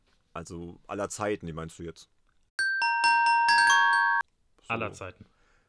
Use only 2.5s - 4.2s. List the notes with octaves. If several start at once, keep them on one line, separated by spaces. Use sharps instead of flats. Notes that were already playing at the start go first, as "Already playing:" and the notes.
G6
A#5
A#5 G6
A#5
A#5 G#6
G6
C#6 G#6
G6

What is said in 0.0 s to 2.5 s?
Also aller Zeiten, die meinst du jetzt?